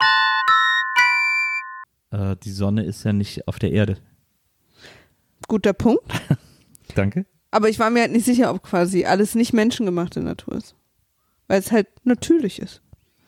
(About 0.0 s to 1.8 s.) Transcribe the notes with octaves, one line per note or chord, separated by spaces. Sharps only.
A5 C6 F#6 A#6
E6 A6 A#6
B5 F#6 B6 D7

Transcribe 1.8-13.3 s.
äh, die Sonne ist ja nicht auf der Erde. Guter Punkt. Danke. Aber ich war mir halt nicht sicher, ob quasi alles nicht menschengemachte Natur ist. Weil es halt natürlich ist.